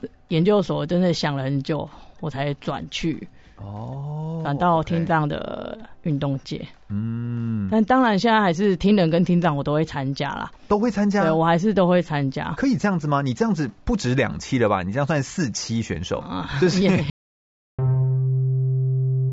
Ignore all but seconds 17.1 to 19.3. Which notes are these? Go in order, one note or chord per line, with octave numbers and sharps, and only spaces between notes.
C3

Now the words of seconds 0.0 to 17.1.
研究所真的想了很久，我才转去。哦，转到听障的运动界，嗯，但当然现在还是听人跟听障我都会参加啦，都会参加，对我还是都会参加。可以这样子吗？你这样子不止两期了吧？你这样算四期选手，啊、就是